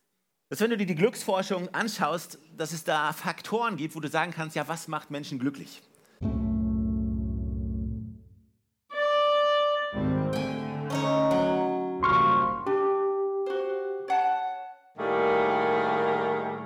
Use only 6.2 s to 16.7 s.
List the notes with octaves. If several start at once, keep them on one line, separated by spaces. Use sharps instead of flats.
C2 F#2 A2 A3
D5
G#1 G3 C4
D3 A3 G5 G#5
C#4 D#4 C#5
F#3
F#1 F3 G3 C6 C#6 F6
D4 G4
F#4 C5
C#5 F#5 A5
A2 D#3 G3 A3 A#3 G#4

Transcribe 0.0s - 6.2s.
dass wenn du dir die Glücksforschung anschaust, dass es da Faktoren gibt, wo du sagen kannst, ja, was macht Menschen glücklich?